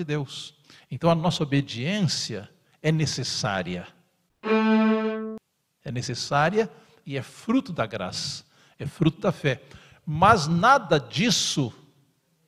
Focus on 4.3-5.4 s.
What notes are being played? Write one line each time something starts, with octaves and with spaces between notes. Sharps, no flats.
A3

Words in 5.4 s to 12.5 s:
É necessária e é fruto da graça, é fruto da fé. Mas nada disso